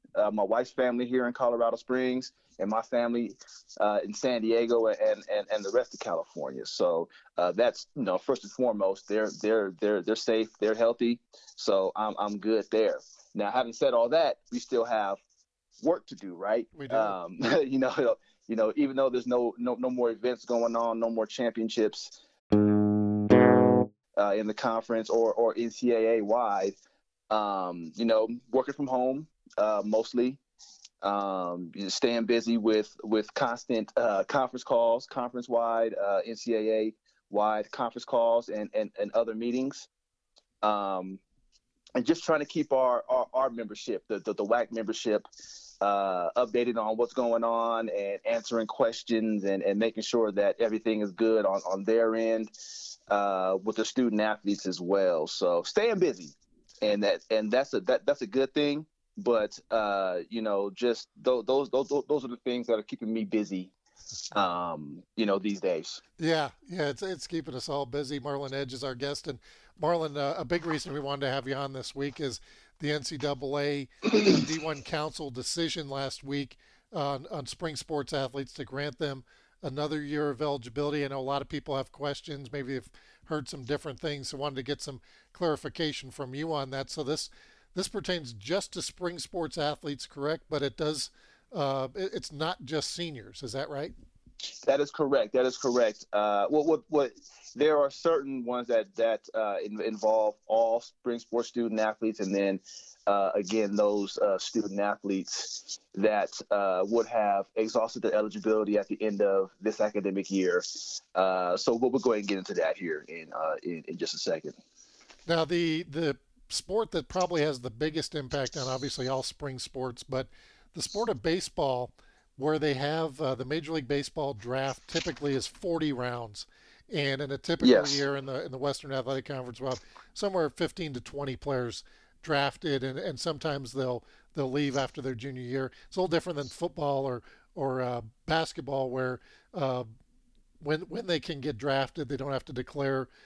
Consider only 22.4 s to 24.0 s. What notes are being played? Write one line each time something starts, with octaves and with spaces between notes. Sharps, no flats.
G#2
G#2 B2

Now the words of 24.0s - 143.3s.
uh, in the conference or or NCAA wide. Um, you know, working from home uh, mostly um, staying busy with with constant uh, conference calls, conference wide, uh, NCAA wide conference calls, and and, and other meetings, um, and just trying to keep our our, our membership, the, the the WAC membership, uh, updated on what's going on and answering questions and and making sure that everything is good on on their end uh, with the student athletes as well. So staying busy, and that and that's a that, that's a good thing but uh, you know, just th- those those those are the things that are keeping me busy. Um, you know, these days. Yeah, yeah, it's it's keeping us all busy. Marlon Edge is our guest, and Marlon, uh, a big reason we wanted to have you on this week is the NCAA D1 Council decision last week on, on spring sports athletes to grant them another year of eligibility. I know a lot of people have questions. Maybe they've heard some different things, so wanted to get some clarification from you on that. So this this pertains just to spring sports athletes, correct? But it does uh, it's not just seniors. Is that right? That is correct. That is correct. Uh, what, what, what, there are certain ones that that uh, involve all spring sports student athletes, and then uh, again those uh, student athletes that uh, would have exhausted their eligibility at the end of this academic year. Uh, so we'll, we'll, go ahead and get into that here in, in, in just a second. Now the the sport that probably has the biggest impact on obviously all spring sports, but the sport of baseball where they have uh, the Major League Baseball draft typically is 40 rounds. And in a typical yes. year in the in the Western Athletic Conference, we'll somewhere 15 to 20 players drafted, and, and sometimes they'll they'll leave after their junior year. It's a little different than football or or uh, basketball, where uh, when when they can get drafted, they don't have to declare